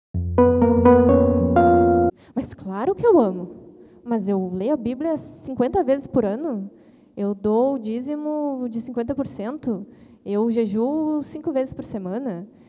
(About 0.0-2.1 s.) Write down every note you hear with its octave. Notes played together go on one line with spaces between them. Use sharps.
F2
B3 B4
F2
A#3 A#4
F2
B3 B4
F2 C#4 C#5
F3
F4 F5
F2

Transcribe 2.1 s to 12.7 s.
Mas claro que eu amo. Mas eu leio a Bíblia 50 vezes por ano? Eu dou o dízimo de 50%? Eu jejuo cinco vezes por semana?